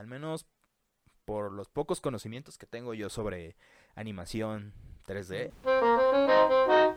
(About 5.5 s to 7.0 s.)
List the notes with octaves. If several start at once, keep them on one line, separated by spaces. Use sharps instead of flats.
C4
A#3
C4
C#4
C4 D#4
C4
D#4 F#4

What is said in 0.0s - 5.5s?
Al menos por los pocos conocimientos que tengo yo sobre animación 3D.